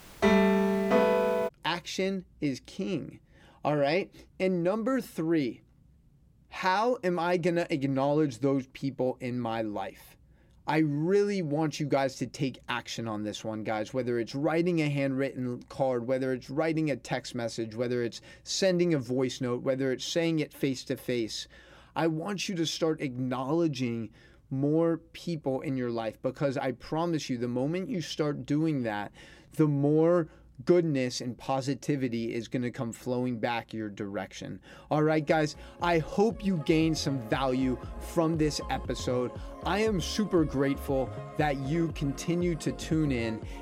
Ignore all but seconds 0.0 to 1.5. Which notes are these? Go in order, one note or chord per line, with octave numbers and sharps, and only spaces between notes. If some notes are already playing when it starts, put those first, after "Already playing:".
G3 A3
A3 B3